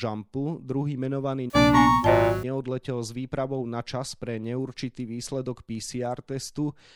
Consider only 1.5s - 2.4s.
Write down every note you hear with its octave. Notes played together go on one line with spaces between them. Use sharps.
A#1 C3 A#3 D4 D5
B3 G#5 A#5 C#6
G#1 A#2 F#3 C5 D#5 A5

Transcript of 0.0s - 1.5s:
Žampu. Druhý menovaný